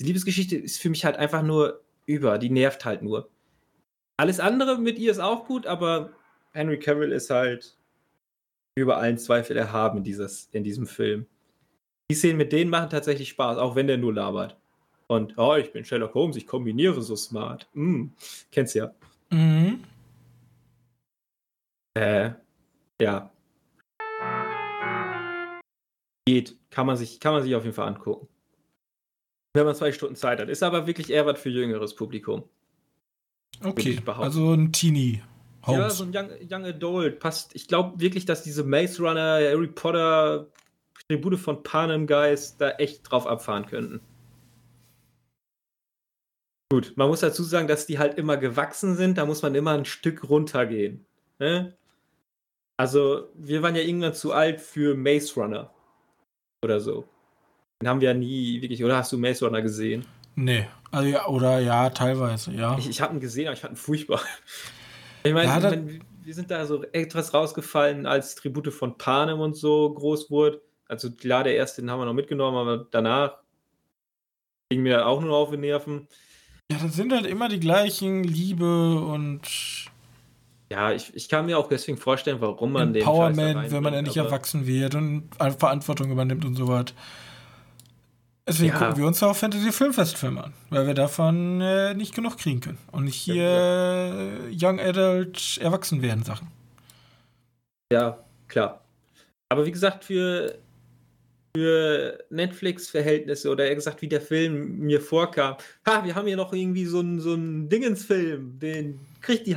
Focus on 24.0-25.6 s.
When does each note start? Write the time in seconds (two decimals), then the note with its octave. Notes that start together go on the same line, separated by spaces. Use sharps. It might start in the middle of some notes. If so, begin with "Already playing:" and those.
Already playing: A4 A5
24.19 B2 F#3 A3
24.50 G#4 G#5
24.80 A#2 F3 G#3 F#4 F#5
25.11 F4 F5